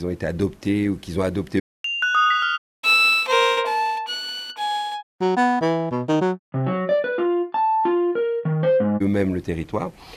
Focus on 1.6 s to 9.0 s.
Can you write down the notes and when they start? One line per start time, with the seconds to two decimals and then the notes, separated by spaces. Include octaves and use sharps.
1.84 F7
2.02 F#6
2.15 D#6
2.30 B6
2.42 F6
2.84 E6
3.28 A#4 C5
3.66 A5
4.08 F#6
4.58 G#5
5.21 F#3
5.36 B3
5.61 E3
5.91 B2
6.08 D#3
6.21 F#3
6.54 C3
6.67 F#3
6.89 D5
7.04 B4
7.18 F4
7.54 A5
7.85 F4
8.15 A#4
8.45 D#3
8.63 C5
8.80 G#2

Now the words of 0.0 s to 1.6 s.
ont été adoptés ou qu'ils ont adopté